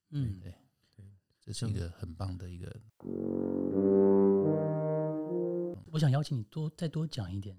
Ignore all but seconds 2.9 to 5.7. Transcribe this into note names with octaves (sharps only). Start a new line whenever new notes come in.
F#1
G2
D#3
F3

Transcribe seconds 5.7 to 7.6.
我想邀请你多再多讲一点。